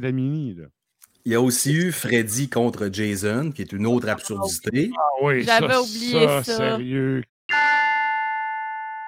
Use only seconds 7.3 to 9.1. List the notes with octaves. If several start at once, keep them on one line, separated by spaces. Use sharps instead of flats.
A5 F#6 A6 C7 F7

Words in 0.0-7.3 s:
la mini. Là. Il y a aussi eu Freddy contre Jason, qui est une autre absurdité. Ah oui, J'avais ça, oublié ça. Sérieux.